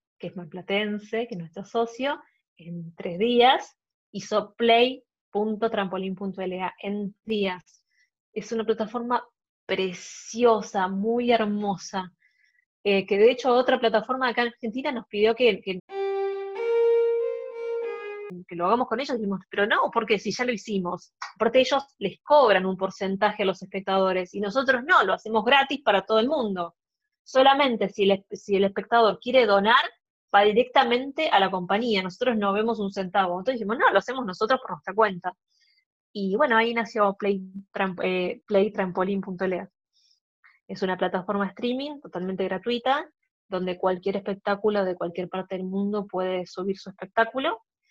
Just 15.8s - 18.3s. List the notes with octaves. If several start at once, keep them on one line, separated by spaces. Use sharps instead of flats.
G4
A#4
C5
A#4
G#4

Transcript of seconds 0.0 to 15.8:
que es malplatense, que es nuestro socio, en tres días, hizo play.trampolín.la en días. Es una plataforma preciosa, muy hermosa. Eh, que de hecho otra plataforma acá en Argentina nos pidió que,